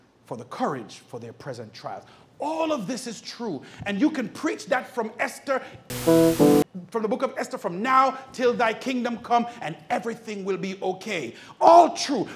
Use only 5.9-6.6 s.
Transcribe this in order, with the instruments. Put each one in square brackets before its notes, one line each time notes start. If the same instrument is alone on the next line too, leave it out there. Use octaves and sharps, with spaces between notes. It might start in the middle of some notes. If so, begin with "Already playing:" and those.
Already playing: [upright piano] B2 B3
[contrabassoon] E3
[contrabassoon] D3 [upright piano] E3 G3 B3 D4 G4